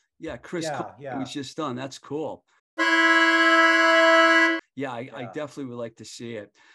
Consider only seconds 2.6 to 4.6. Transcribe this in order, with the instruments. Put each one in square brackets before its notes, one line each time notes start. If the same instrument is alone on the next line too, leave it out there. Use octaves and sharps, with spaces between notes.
[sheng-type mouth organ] E4 C#5 E5 B5 C6 F#6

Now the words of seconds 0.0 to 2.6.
Yeah, Chris yeah, yeah. was just on. That's cool.